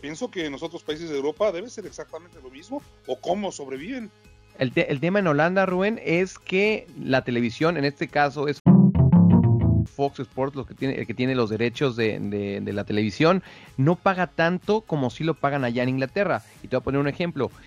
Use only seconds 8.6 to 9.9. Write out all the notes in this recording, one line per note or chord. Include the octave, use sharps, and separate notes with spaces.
C#3 F3 G3
E2 C3
G#2 F3
B1 G2 F3 A#3
G#1 A#2
G1 E2 A2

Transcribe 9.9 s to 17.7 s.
Fox Sports lo que tiene, el que tiene los derechos de, de- de la televisión, no paga tanto como si lo pagan allá en Inglaterra. Y te voy a poner un ejemplo.